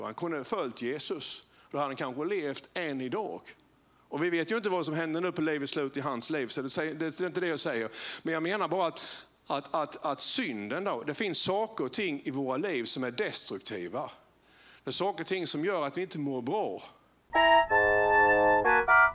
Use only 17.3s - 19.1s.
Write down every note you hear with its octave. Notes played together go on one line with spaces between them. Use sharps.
E4 E5 G#5 A#5
G#2 A5
A#3 F#4 A#4 B4 G#5 A5
E5 F#5 A#5 B5 D6 F6